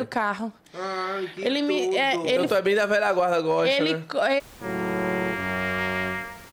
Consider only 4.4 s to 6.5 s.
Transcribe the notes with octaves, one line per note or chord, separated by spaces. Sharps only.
C#2 A2 F#3 A#3
F#2